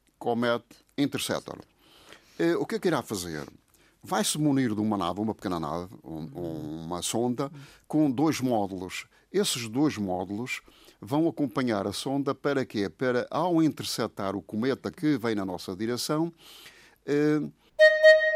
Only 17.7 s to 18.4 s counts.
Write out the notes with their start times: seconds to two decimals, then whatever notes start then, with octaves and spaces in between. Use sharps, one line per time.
17.79 D#5
18.03 D#5